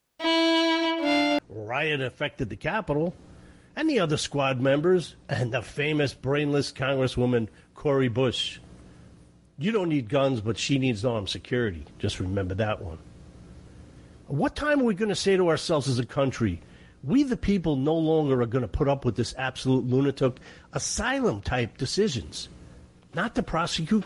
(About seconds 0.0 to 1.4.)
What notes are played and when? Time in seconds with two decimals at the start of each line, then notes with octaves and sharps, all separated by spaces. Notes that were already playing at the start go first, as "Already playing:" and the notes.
0.22 E4
1.00 D4 F5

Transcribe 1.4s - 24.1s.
riot affected the Capitol, and the other squad members, and the famous brainless Congresswoman Cori Bush. You don't need guns, but she needs armed security. Just remember that one. What time are we going to say to ourselves as a country, we the people no longer are going to put up with this absolute lunatic asylum type decisions, not to prosecute